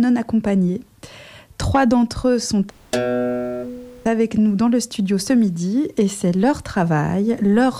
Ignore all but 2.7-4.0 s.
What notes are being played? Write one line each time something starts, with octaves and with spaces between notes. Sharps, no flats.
B2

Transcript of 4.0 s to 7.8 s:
avec nous dans le studio ce midi et c'est leur travail, leur